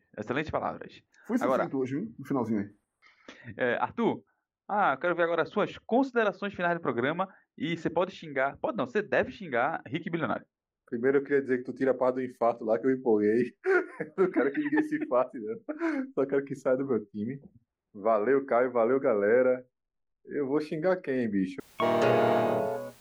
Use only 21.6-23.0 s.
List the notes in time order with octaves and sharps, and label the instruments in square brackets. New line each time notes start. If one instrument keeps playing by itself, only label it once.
[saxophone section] G2 A#2 D#3 [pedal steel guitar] A#4 C#6 [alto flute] E5
[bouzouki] B2 G#3 C#4 [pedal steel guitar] A4 F5 G#5